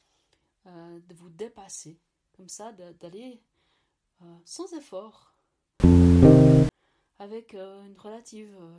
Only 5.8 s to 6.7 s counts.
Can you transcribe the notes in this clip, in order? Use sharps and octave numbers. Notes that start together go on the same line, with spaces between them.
F2
C3 D#3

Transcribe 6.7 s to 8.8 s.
avec une relative